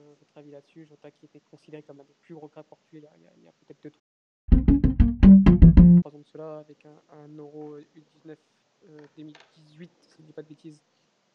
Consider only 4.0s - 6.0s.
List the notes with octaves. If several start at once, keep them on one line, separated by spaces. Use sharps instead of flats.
C4
C#4
C4
A#3
G3
F3
E3
F3